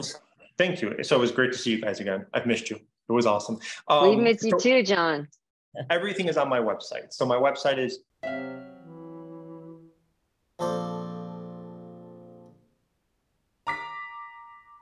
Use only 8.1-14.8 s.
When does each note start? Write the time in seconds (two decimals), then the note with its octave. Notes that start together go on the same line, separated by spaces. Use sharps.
8.23 C3 F#3 C4 E5 F5
8.78 E3
10.59 A#1 F2 A4 C5 D5 F5
13.67 A#5 D6 B6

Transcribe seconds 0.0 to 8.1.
just thank you. So it was great to see you guys again. I've missed you. It was awesome. we Um, miss you so too, John. everything is on my website. So my website is